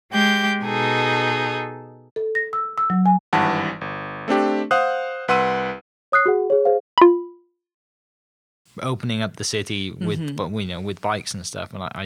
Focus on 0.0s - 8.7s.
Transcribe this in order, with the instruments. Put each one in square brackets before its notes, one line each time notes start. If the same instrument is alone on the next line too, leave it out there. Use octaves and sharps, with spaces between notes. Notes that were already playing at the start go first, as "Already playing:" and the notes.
[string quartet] G#3 G4 G6
B2 D#4 G#4 A4
[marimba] A4
A#6
E6
E6
F#3
G#5
[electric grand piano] G#1 G2 E3 F#5 A5
G1
A3 C4 D4 G4
C5 F5 F#5 D#6 F#6
C2 B4 F#5 C6 E6 D#7
[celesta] C#5 D#6 F#6 C7
F#4 G#4 F#5
G#4 C#5
G#4 C5 F5
[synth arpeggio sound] F4 B5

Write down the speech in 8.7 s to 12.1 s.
opening up the city with, but you know, with bikes and stuff, and I, I